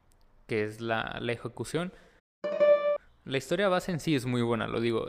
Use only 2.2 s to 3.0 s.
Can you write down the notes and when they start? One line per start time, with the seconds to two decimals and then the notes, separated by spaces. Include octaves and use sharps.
2.44 D5
2.52 D#5
2.60 D5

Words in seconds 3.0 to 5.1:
la historia base en sí es muy buena, lo digo.